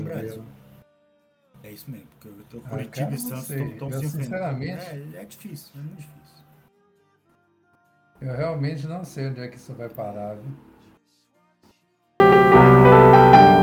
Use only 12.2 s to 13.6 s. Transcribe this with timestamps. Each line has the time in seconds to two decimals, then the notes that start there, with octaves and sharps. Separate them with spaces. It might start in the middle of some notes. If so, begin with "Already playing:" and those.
Already playing: D2 C3 F#3 C4 G4
12.32 G4
12.52 C2 C3 F#3 B3 G4
12.85 B4
12.92 A4
13.13 G5
13.33 F#2 D3 G3 D4 G5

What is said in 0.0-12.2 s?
Brasil. É isso mesmo, porque eu tô Ah, Curitiba cara, e não Santos estão se sinceramente- É, é difícil, é muito difícil. eu realmente não sei onde é que isso vai parar, viu?